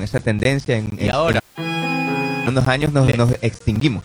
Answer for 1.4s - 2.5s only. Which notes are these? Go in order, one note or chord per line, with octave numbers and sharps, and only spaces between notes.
E3 G#5
C4
C#3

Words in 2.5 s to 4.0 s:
en unos años nos, le- nos extinguimos.